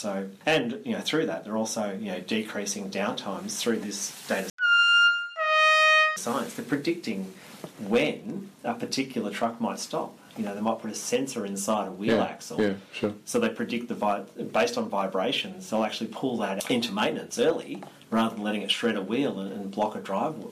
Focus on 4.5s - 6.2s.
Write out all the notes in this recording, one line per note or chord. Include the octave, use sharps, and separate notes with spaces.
F6
D#5